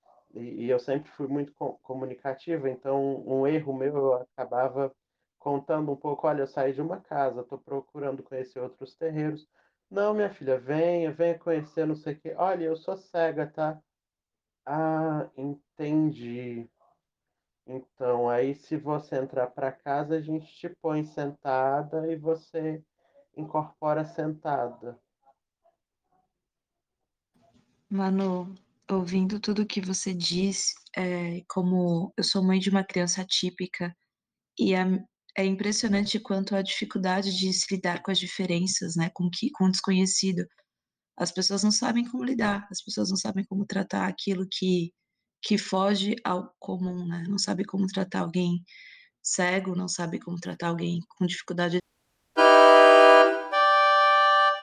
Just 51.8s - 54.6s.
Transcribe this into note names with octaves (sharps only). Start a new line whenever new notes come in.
D#4 E4 G4 B4 F6 G6
D5 G5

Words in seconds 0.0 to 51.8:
e, e eu sempre fui muito com, comunicativa, então um erro meu eu acabava contando um pouco, olha, eu saí de uma casa, estou procurando conhecer outros terreiros. Não, minha filha, venha, venha conhecer, não sei o quê. Olha, eu sou cega, tá? Ah, entendi. Então, aí se você entrar para casa, a gente te põe sentada e você incorpora sentada. Manu, ouvindo tudo que você diz, é, como eu sou mãe de uma criança atípica, e é, é, impressionante quanto a dificuldade de se lidar com as diferenças, né, com, que, com o desconhecido. As pessoas não sabem como lidar, as pessoas não sabem como tratar aquilo que, que foge ao comum, né, não sabe como tratar alguém cego, não sabe como tratar alguém com dificuldade